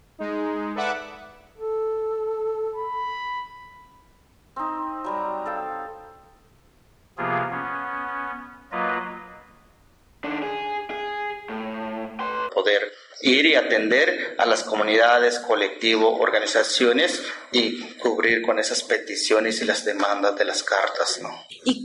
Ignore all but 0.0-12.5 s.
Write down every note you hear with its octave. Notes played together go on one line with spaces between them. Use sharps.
G#3 D#4
A4 B4 D5 E5 F#5 D6
A4
B5
C4 D#4
F#3 G3 A#5
A4 F5 G5
C3 F3 A#3 B3 F4 G#4
B3 C#4
F#3 A#3 F4 B4 D#5
D#3 D4
G#4
G#4
A2
B4 C6